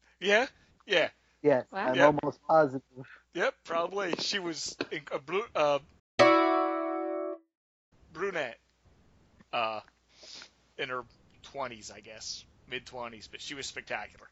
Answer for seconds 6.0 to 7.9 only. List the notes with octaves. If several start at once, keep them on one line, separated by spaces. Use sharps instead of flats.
E4 F#4 D5